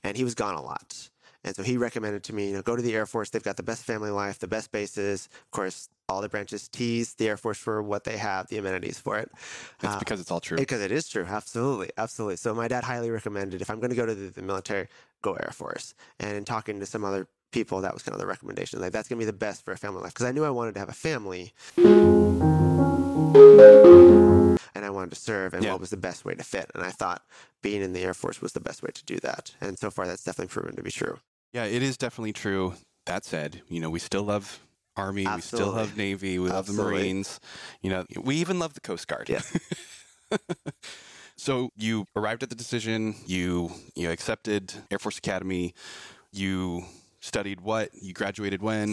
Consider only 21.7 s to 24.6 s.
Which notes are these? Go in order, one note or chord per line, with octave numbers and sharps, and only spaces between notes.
F4
G#3 F#4
F2
F2
D#3
F2
C#4
C#4
D#3
C#4 G#4
G#3
C5
C#4
F4
F2
G#3
F2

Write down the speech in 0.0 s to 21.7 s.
and he was gone a lot. And so he recommended to me, you know, go to the Air Force. They've got the best family life, the best bases. Of course, all the branches tease the Air Force for what they have, the amenities for it. It's uh, because it's all true. Because it is true. Absolutely. Absolutely. So my dad highly recommended if I'm going to go to the, the military, go Air Force. And in talking to some other people, that was kind of the recommendation. Like, that's going to be the best for a family life. Because I knew I wanted to have a family